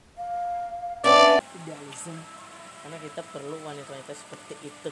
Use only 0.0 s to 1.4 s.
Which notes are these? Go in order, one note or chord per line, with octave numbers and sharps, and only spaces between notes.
F5
B3 C#4 D4 D5 E5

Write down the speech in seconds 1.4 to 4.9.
Idealisme. Karena kita perlu wanita-wanita seperti itu.